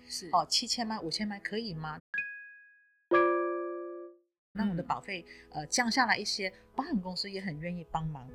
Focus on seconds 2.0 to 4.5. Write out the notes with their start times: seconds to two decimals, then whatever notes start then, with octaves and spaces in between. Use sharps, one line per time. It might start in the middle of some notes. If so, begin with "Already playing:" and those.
2.14 G#6 D#7
3.11 F4 C5 D5 D6 G#6 D7